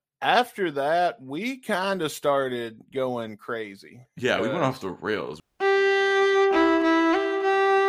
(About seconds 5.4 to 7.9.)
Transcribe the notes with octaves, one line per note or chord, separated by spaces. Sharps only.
G4
E4
E4
G4
G4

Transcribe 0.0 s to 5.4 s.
After that, we kind of started going crazy. yeah, we went off the rails.